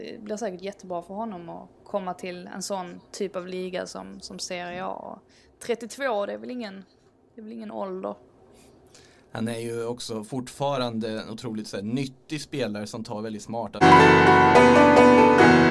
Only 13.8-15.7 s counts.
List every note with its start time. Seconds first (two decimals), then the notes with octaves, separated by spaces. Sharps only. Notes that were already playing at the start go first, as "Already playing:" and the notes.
Already playing: F#1 F#2 E3 F#4 F#5
13.92 B5
13.99 A4 A5
14.27 F#4
14.55 B3 B4
14.75 D4 D5
14.96 B3 B4
15.18 A4
15.38 F#1 E2 E3 F#4